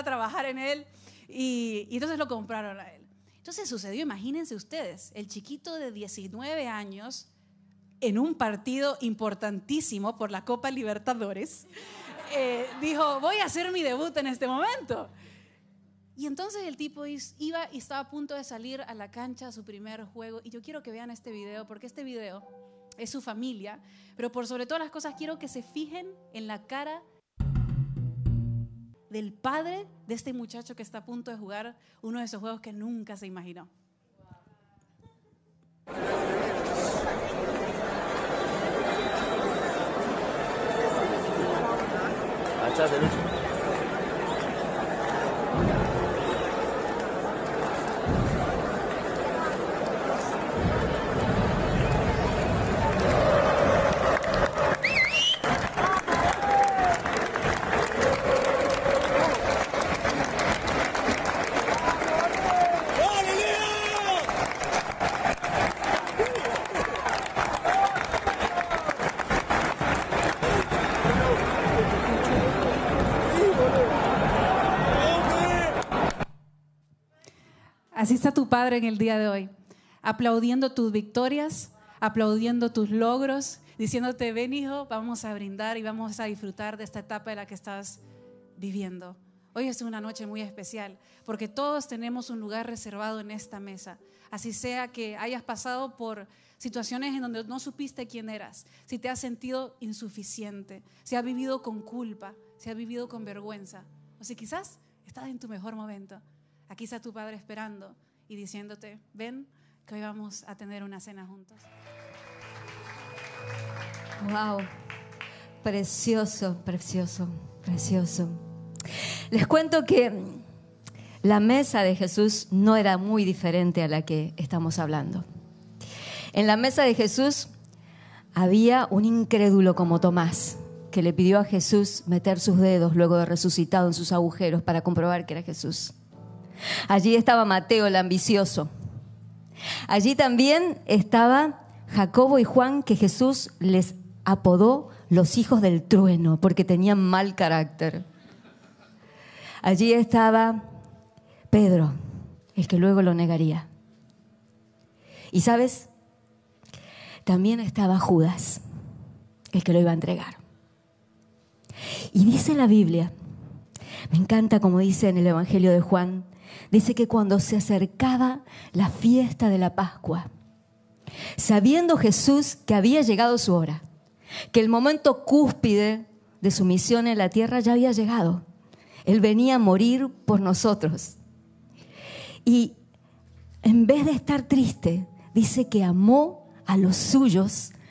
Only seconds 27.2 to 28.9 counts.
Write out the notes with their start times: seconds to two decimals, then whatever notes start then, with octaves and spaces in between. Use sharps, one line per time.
27.40 C#3
27.55 B2
27.69 C#3
27.97 B2
28.26 A#2